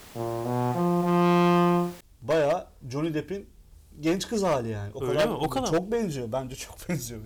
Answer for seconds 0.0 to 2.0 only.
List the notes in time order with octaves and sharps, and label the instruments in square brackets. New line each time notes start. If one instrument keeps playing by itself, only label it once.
[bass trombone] A#2
B2
F3
F3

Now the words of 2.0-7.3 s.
bayağı Johnny Depp'in genç kız hali yani. O Öyle kadar mi? O kadar çok benziyor. Bence çok benziyor.